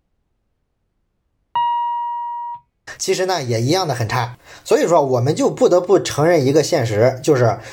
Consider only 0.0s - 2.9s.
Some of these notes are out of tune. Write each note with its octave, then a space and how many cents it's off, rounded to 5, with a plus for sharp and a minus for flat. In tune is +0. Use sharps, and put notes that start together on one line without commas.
A#5 +35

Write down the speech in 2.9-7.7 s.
其实呢，也一样的很差。所以说，我们就不得不承认一个现实，就是